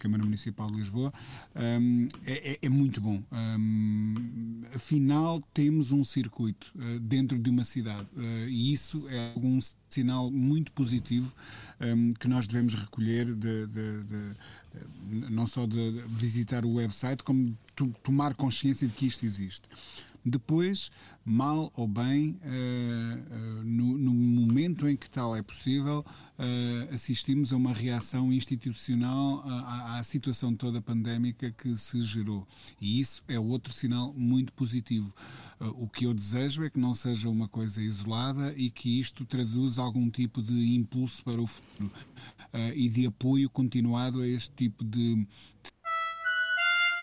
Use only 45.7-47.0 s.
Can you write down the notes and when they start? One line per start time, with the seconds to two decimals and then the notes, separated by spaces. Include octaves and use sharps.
45.86 E5
46.25 F#6
46.58 F5